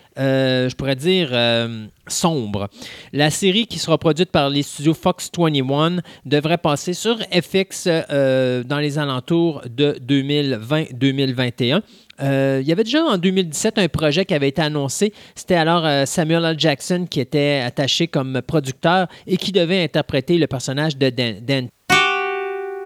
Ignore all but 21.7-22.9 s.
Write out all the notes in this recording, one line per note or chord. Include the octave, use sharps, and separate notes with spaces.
F#4 G4